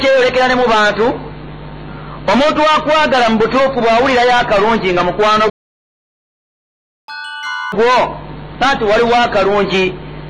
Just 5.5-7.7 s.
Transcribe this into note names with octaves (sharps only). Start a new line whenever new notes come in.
A5 D6 F#6 G6
F#7
B5 C6 D6 F6 F#6 C7